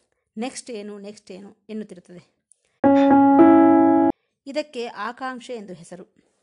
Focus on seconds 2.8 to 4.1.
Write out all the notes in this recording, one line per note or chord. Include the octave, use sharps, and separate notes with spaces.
C#4
C#4
E4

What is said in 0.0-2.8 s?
ನೆಕ್ಸ್ಟ್ ಏನು ನೆಕ್ಸ್ಟ್ ಏನು ಎನ್ನುತ್ತಿರುತ್ತದೆ.